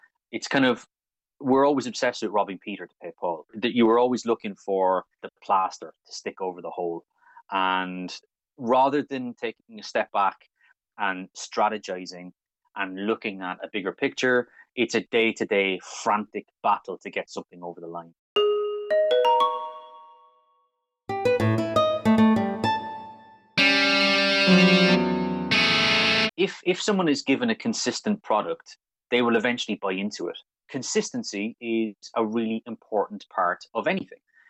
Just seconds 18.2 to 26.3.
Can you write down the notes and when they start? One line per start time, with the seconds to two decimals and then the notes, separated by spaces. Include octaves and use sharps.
18.36 G#4
18.91 D#5
19.11 B4
19.25 A#5
19.40 C#6
21.09 G4
21.25 B4
21.40 A2
21.58 E4
21.76 D#5
22.05 A3
22.18 A3
22.36 G3
22.64 A5
23.58 G3 C#4
24.47 F3 F#3
24.88 E2
25.52 A3 G#4